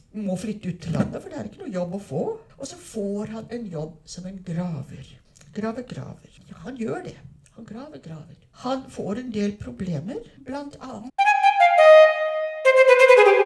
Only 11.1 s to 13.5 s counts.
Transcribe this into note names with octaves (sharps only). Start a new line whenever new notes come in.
G5
G#5
G5
F5
D#5
C5
C5
B4
C5
B4
G#4
G4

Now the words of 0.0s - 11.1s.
må flytte ut til landet, for det er ikke noe jobb å få. Og så får han en jobb som en graver. Grave graver. Ja, han gjør det. Han graver graver. Han får en del problemer, bl.a.